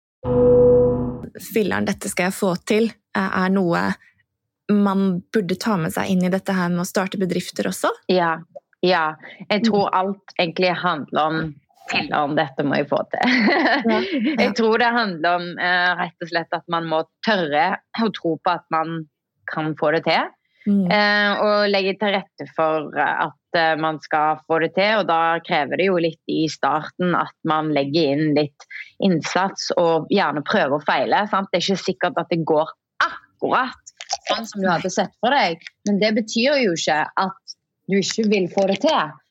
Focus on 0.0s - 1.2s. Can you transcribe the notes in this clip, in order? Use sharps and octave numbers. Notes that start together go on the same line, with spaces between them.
G1 D#2 B2 B4